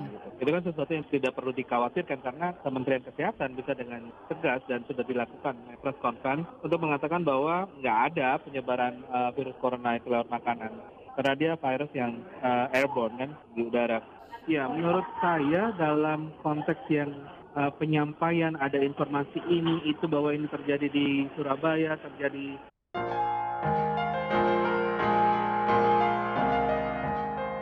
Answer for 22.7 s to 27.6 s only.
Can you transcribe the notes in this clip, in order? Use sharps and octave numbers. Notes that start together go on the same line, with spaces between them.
A#1 A#2 F3 F5
G#5
D#2 D#3 G#3
F5
C5
A#1 A#2 F3 G#3 C5
C5
A#4
A#1 A#2 G#3 G#4
G#4
G#4
A#1 A#2 G#3
G#4
F5
C2 C3 D#3 G#3 F5
F5
D#5
D#2 D#3 G#3
C5